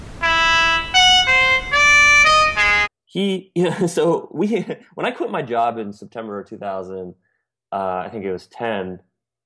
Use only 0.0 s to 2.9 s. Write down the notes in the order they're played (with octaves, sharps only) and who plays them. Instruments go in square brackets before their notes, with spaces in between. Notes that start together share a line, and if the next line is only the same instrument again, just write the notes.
[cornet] E4
F#5
C5
D5
D#5
G#3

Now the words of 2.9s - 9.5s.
he, you know, so we, when I quit my job in September of 2000, uh, I think it was 10,